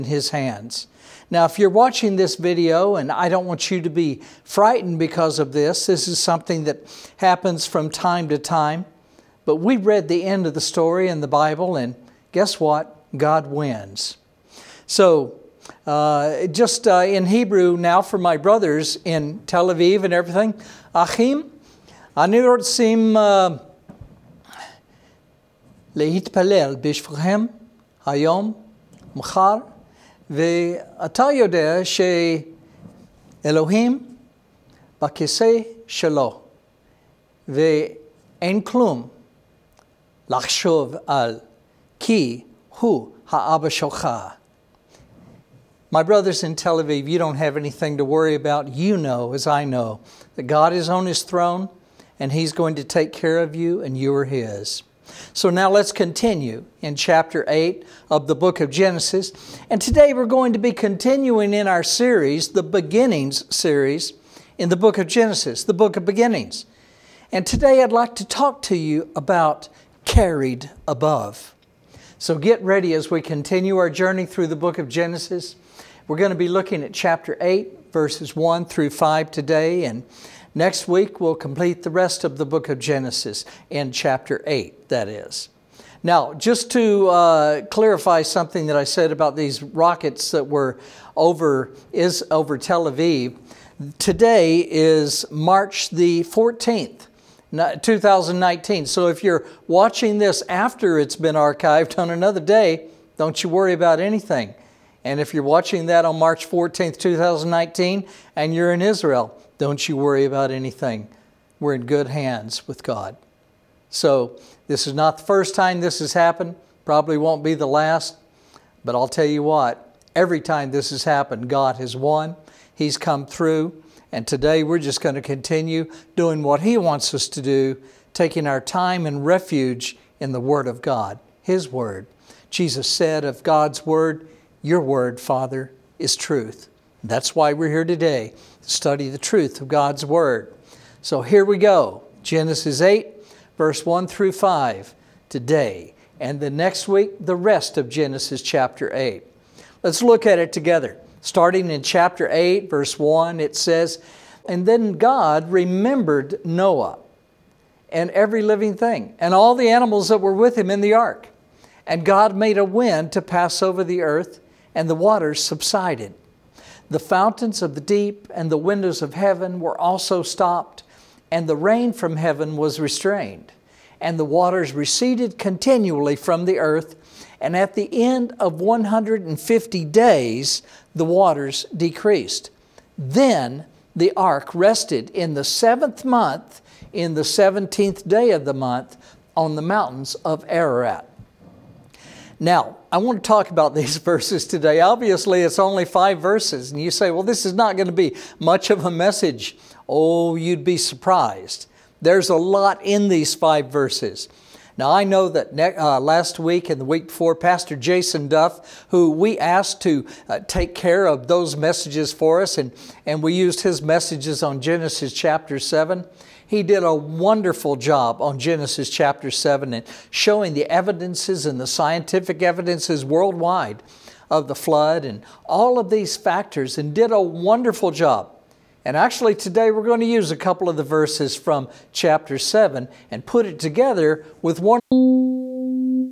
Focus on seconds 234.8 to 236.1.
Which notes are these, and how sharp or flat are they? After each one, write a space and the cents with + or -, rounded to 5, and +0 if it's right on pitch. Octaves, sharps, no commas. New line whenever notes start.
C4 -30